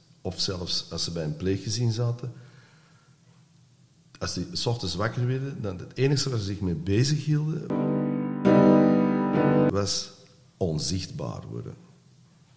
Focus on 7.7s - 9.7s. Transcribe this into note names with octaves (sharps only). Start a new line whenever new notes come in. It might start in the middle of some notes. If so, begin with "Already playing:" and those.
Already playing: D3 G3 B3 D#4
D3 G3 B3 D#4
D3 G3 B3 D#4